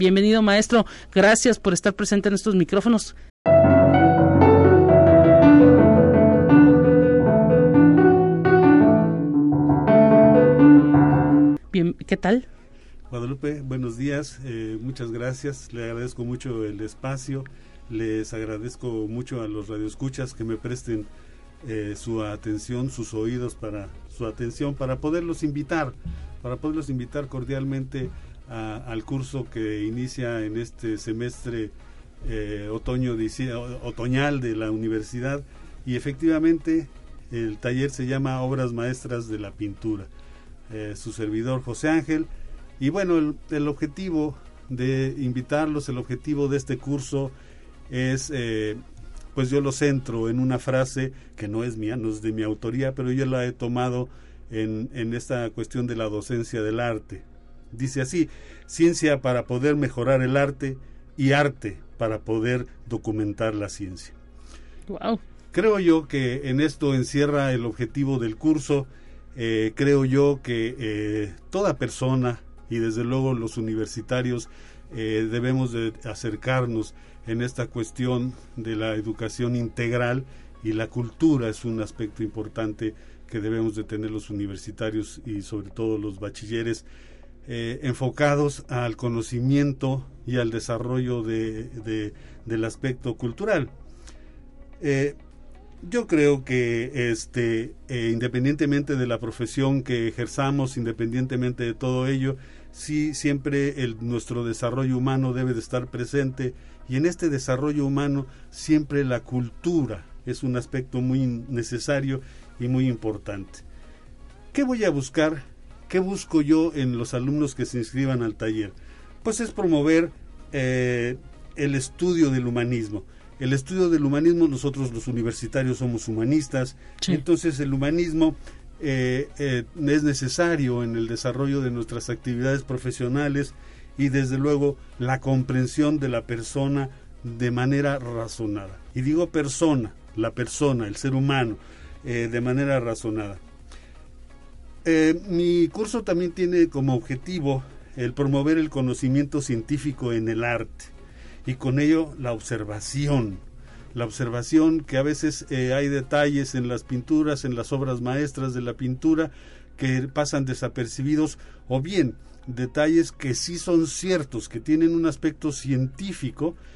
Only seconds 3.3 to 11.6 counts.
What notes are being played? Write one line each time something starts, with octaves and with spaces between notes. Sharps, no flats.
F#1 E5
F#2
E5
F#1
F#5
E3
F#1
F#2
A4
F#1
F#4
E3
F#1 E4
E2 E4
F#1 E4
D3 D4
F#1 B3
E2 A3
F#1 B3
D3 A3
E1 B3
D2 D4
E1 B3
D3 B3
E1 B3
D2
A3
E1
B3
D3
A1 D4
A2
F#4
A1
E3
A1 F#4
A2 D4
A1 A3
E3
D3
D3
D2
D2
D3 A3
D3
A3
D2
B3
D2
D3 D4
D3
D2
D2
D3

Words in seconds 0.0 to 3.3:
Bienvenido maestro, gracias por estar presente en estos micrófonos.